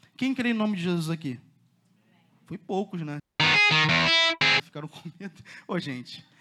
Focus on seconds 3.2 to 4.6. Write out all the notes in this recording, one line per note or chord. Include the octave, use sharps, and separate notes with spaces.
D#3 B3
G#4
D#3
E2
E4
C4 G#4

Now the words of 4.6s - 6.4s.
Ficaram com medo. Ô, gente.